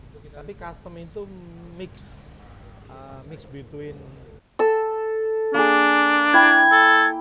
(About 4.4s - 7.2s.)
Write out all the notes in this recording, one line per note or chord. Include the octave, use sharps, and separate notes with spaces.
A4 E6
A#3 D4 G#4
E4 G5 G#6
A4